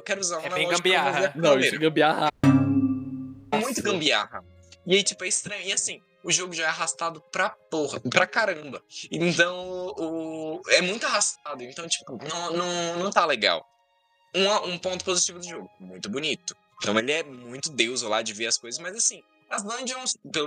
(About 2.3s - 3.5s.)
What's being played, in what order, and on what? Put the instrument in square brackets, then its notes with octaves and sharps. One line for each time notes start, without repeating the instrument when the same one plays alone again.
[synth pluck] G#2 C#3 C4 C#4 D6 E7